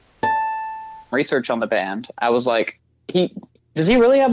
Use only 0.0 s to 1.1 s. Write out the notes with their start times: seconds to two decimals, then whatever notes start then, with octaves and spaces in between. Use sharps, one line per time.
0.23 A5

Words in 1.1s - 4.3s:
research on the band. I was like, he does he really have